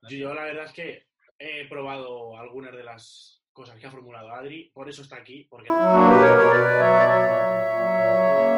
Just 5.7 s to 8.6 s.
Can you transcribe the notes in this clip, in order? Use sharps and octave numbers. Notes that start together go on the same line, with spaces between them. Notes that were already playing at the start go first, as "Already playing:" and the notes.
Already playing: E4
F#3
A#3 D4 F#4
B2 G4 B4
B2 A#4 C#5
B2 A#4 C#5
B2 B4 D5
B2
F#3 C#5 E5
B2 D5
F#3 C#5 E5
A#2
F#3
A#2
A#2
F#3
A#2
F#3
C#3
A#3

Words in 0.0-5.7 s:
Yo la verdad es que he probado algunas de las cosas que ha formulado Adri, por eso está aquí, porque